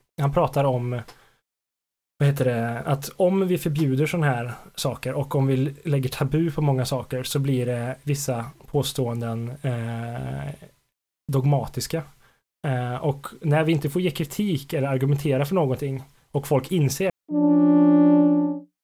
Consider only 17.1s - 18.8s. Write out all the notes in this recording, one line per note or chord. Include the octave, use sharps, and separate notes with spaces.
F3 C#4 D4